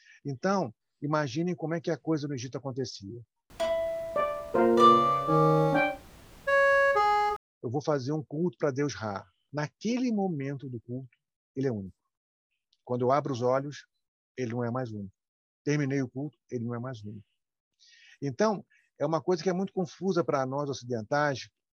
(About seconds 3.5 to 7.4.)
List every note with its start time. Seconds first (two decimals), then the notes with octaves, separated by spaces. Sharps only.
3.60 E4
4.16 D5
4.54 A#2 A#4 C5 F5
4.77 C#3 B4 D5 D6
5.28 D#3 C#4
5.73 D4 G5
6.47 C#5
6.95 G#4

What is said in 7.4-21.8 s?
Eu vou fazer um culto para Deus Ra. Naquele momento do culto, ele é único. Quando eu abro os olhos, ele não é mais único. Terminei o culto, ele não é mais único. Então, é uma coisa que é muito confusa para nós ocidentais,